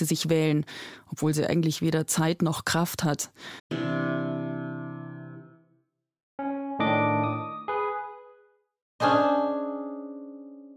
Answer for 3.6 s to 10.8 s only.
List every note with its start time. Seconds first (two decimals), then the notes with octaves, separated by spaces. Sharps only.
3.71 C3 E3 D4
6.39 C#4
6.79 A2 D#3 D4 D#5 D6
7.24 D#6
7.68 G#4 B4
9.00 C#4 D4 G#4 C5 D#5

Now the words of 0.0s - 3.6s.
sie sich wählen, obwohl sie eigentlich weder Zeit noch Kraft hat.